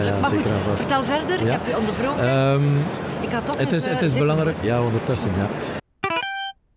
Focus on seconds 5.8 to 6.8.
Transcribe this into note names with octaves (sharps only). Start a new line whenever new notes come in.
G4
E4
B4
G5